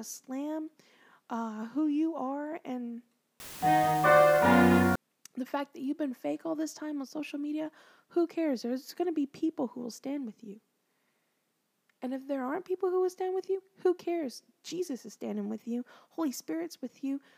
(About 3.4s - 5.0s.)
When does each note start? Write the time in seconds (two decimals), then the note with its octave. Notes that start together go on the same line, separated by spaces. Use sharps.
3.62 D#3 D#4 F#5
4.04 F4 F#4 C5 D5
4.42 F#2 C#3 B3 F4 A#4